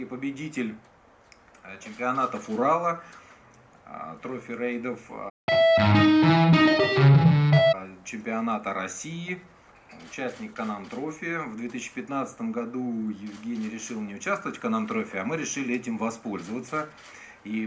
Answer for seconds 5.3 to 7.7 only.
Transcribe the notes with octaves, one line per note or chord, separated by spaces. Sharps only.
E5
G#2
D#4
E3
D#4
D#5
G4
C#3
E3
D3
E5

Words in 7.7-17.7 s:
чемпионата России– участник Can-Am Trophy. В 2015 году Евгений решил не участвовать в Can-Am Trophy, а мы решили этим воспользоваться и